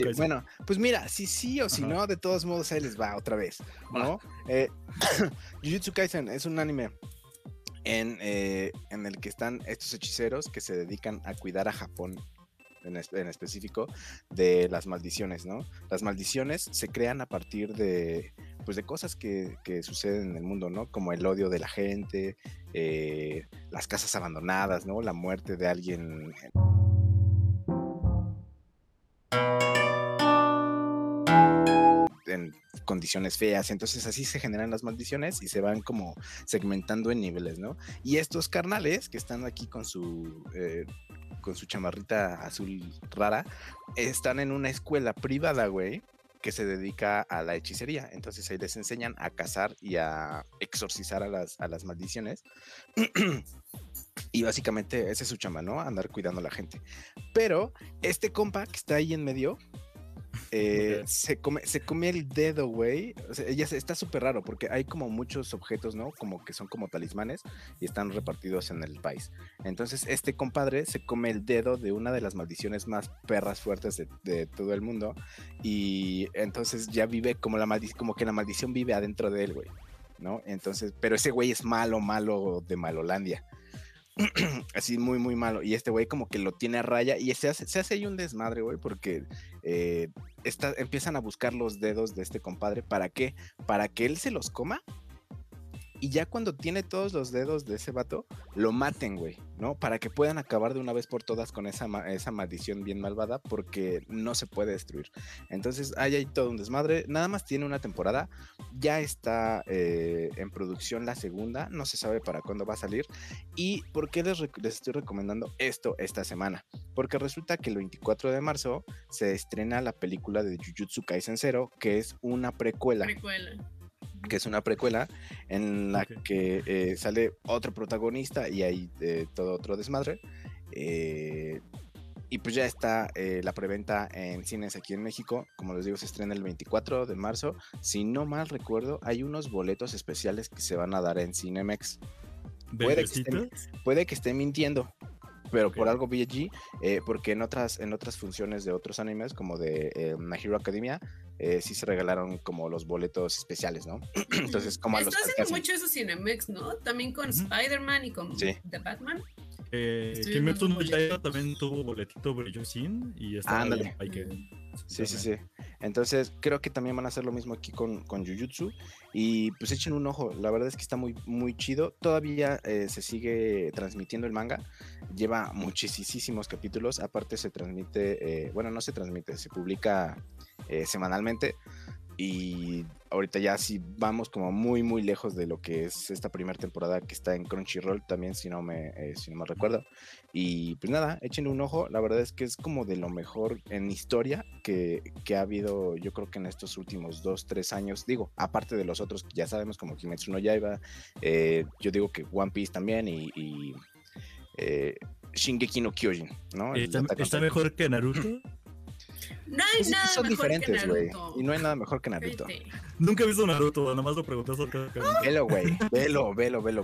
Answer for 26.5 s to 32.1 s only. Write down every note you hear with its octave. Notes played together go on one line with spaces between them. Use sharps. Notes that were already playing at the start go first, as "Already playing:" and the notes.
F#2 A2 F#3
E3 F#3 C4
C#2 G#2 F3
B2
C#5
D5
D4
E2
G#5